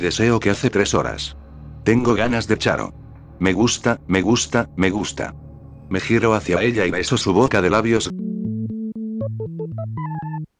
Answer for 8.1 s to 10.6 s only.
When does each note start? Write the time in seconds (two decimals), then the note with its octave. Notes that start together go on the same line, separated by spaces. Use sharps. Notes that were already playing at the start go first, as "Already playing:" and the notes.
Already playing: F#3
8.19 A3
8.45 A2
8.70 A3
8.95 A3
9.21 A2 C#5
9.40 A4
9.46 E3
9.59 A4
9.72 A2
9.78 E5
9.97 D#3 B5
10.06 A5
10.15 G#5
10.22 D#3 A5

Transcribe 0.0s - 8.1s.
deseo que hace tres horas. Tengo ganas de Charo. Me gusta, me gusta, me gusta. Me giro hacia ella y beso su boca de labios